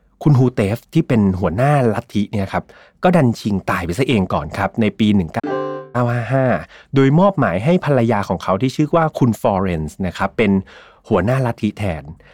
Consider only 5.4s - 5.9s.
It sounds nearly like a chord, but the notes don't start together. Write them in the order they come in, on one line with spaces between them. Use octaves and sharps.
D3 G4 C4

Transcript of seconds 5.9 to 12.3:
1955 โดยมอบหมายให้ภรรยาของเขาที่ชื่อว่าคุณฟลอเรนซ์นะครับเป็น หัวหน้าลัทธิแทน